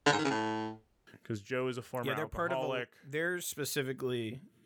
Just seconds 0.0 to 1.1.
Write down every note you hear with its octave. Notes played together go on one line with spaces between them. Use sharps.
D3
G#2
D#3
C#3
A2